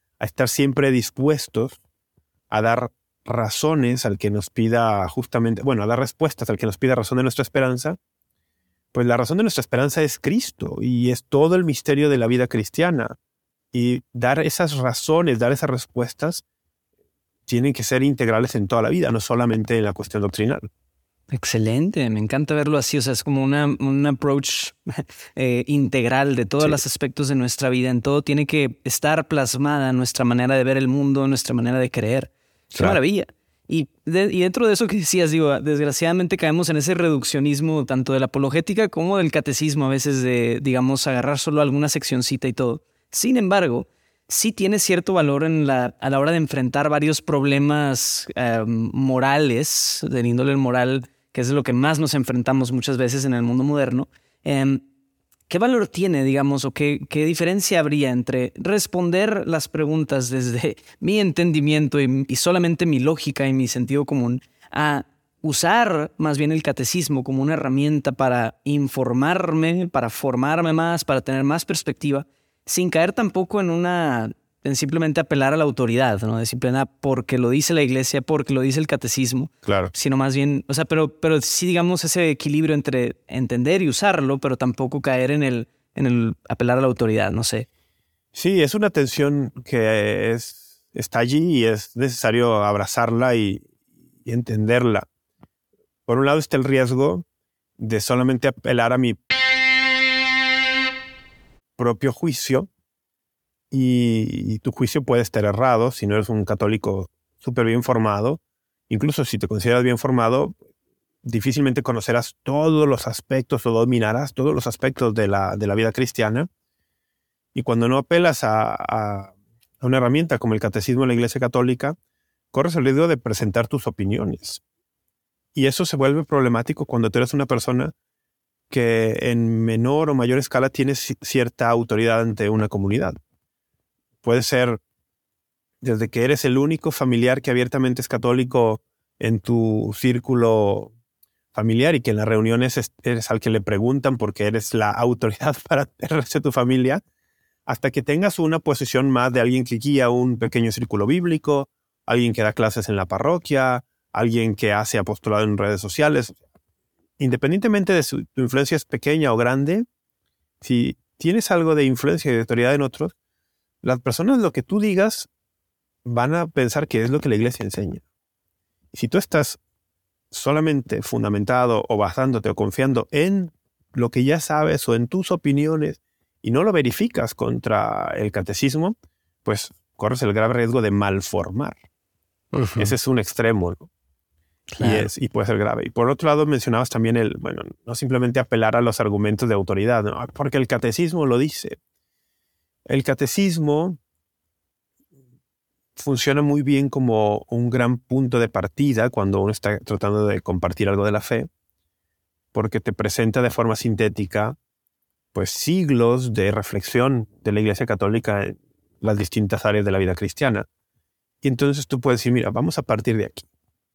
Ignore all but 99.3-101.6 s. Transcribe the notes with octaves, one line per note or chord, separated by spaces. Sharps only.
C4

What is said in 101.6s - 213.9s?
propio juicio y, tu juicio puede estar errado si no eres un católico súper bien formado. Incluso si te consideras bien formado, difícilmente conocerás todos los aspectos o dominarás todos los aspectos de la, de la vida cristiana. Y cuando no apelas a, a, una herramienta como el catecismo de la Iglesia Católica, corres el riesgo de presentar tus opiniones. Y eso se vuelve problemático cuando tú eres una persona que en menor o mayor escala tienes cierta autoridad ante una comunidad. Puede ser desde que eres el único familiar que abiertamente es católico en tu círculo familiar y que en las reuniones eres al que le preguntan porque eres la autoridad para el resto de tu familia, hasta que tengas una posición más de alguien que guía un pequeño círculo bíblico, alguien que da clases en la parroquia, alguien que hace apostolado en redes sociales. Independientemente de si tu influencia es pequeña o grande, si tienes algo de influencia y de autoridad en otros, las personas lo que tú digas van a pensar que es lo que la iglesia enseña. Y si tú estás solamente fundamentado o basándote o confiando en lo que ya sabes o en tus opiniones y no lo verificas contra el catecismo, pues corres el grave riesgo de malformar. Ese es un extremo. Y, es, y puede ser grave. Y por otro lado, mencionabas también el, bueno, no simplemente apelar a los argumentos de autoridad, porque el catecismo lo dice. El catecismo funciona muy bien como un gran punto de partida cuando uno está tratando de compartir algo de la fe, porque te presenta de forma sintética pues siglos de reflexión de la Iglesia Católica en las distintas áreas de la vida cristiana. Y entonces tú puedes decir, mira, vamos a partir de aquí.